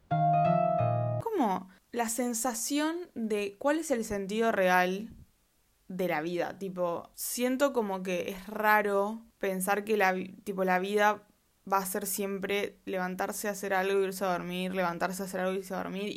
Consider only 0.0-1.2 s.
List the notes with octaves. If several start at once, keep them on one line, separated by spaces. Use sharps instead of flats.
D#3 F5
D#5
F3 E5
A#2 D#5